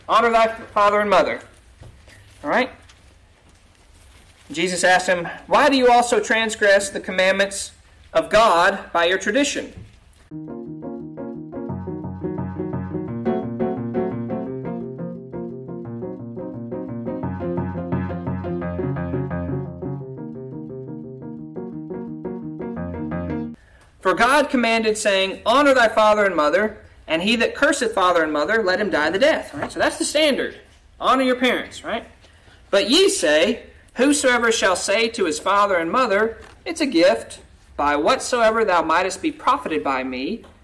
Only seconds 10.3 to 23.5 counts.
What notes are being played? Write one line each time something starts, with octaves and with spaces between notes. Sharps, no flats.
D#3
A#3 C#4 F4
D#3
A#3 C#4 F4
D#3
A#3 C#4 F4
D#3
A#3 C#4 F4
F#2
D#3 F#3
F#2
D#3 F#3
F#2
D#3 F#3
F#2
D#3 F#3
A#2
F#3 A3 C4 F#4
A#2
F#3 A3 C4 F#4
A#2
F#3 A3 C4 F#4
A#2
F#3 A3 C4 F#4
C3
F3 A#3 F4
C3
F3 A#3 F4
C3
F3 A#3 F4
C3
F3 A#3 F4
A#2
F#3 C4 D#4
A#2
F#3 C4 D#4
A#2
F#3 C4 D#4
A#2
F#3 C4 D#4
F#2
F3 C4 F4
F#2
F3 C4 F4
F#2
F3 C4 F4
F#2
F3 C4 F4
F2
C#3 F#3
F2
C#3 F#3
F2
C#3 F#3
F2
C#3 F#3
C3
D#3 A#3
C3
D#3 A#3
C3
D#3 A#3
C3
D#3 A#3
D#3
F#3 A#3
D#3
F#3 A#3
D#3
F#3 A#3
D#3
F#3 A#3
F2
D#3 A#3
F2
D#3 A#3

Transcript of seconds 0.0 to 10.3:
Honor thy father and mother. All right? Jesus asked him, Why do you also transgress the commandments of God by your tradition?